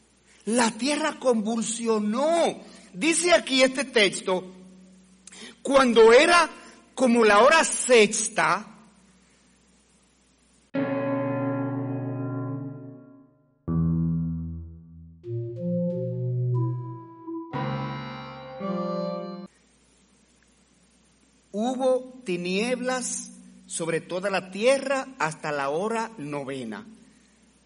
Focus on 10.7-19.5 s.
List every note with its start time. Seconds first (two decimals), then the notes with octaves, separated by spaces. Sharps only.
10.75 B2 D3 C#4
13.68 E2
15.26 A#2
15.58 F3
15.92 B2
16.56 E4
17.53 C#2 A#3 C4 B5
18.60 F3 G3 D5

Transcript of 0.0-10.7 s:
la tierra convulsionó. Dice aquí este texto, cuando era como la hora sexta,